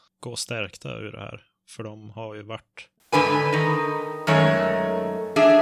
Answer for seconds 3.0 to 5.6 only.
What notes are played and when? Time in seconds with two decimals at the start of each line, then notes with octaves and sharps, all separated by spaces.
3.12 G#2 D3 B4 G#5
3.52 D#3 D#4
4.27 F#2 D#3 G#3 A3 C#5
5.36 D4 G#4 E5